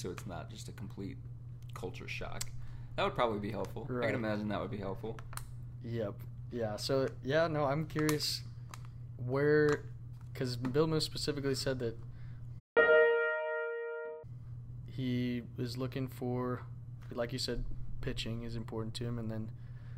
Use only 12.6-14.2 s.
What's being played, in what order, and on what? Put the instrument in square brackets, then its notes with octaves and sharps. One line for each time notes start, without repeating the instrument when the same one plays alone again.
[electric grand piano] A#4 D#5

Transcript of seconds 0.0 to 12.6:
so it's not just a complete culture shock, that would probably be helpful. I can imagine that would be helpful. Yep. Yeah. So yeah, no, I'm curious where, because Bill Moos specifically said that